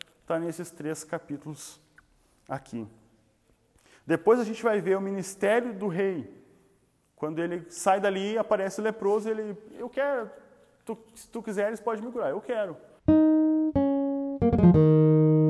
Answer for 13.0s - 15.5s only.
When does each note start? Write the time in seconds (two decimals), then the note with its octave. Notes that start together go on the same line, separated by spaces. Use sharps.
13.08 D#4
13.76 C#4
14.42 A#3
14.53 A#3
14.58 G#3
14.63 F3
14.74 D#3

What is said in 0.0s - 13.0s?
está nesses três capítulos aqui. Depois a gente vai ver o ministério do rei. Quando ele sai dali, aparece leproso, ele, eu quero, tu, se tu quiseres, pode me curar, eu quero.